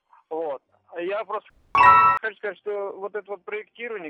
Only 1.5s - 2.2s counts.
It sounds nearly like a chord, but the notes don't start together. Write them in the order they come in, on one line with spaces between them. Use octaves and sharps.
C#6 E7 B5 A#6 E6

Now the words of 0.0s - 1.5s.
Вот. Я просто